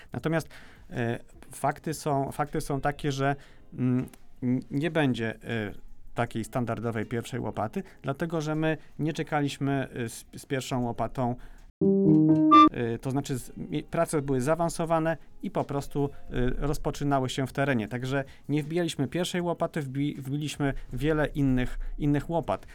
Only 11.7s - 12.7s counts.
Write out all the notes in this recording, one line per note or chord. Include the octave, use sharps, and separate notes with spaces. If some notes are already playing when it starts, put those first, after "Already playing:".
G3
D#3
D#4
D#4 D6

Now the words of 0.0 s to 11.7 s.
Natomiast e, fakty, są, fakty są takie, że mm, nie będzie takiej standardowej pierwszej łopaty, dlatego że my nie czekaliśmy z, z pierwszą łopatą,